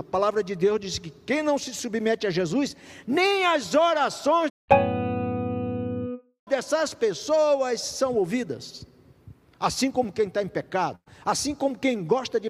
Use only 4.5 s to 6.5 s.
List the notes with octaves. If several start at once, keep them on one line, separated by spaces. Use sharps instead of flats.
F#2 A2 B3 C#5 G5 G#5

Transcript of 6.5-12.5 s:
dessas pessoas são ouvidas. Assim como quem está em pecado, assim como quem gosta de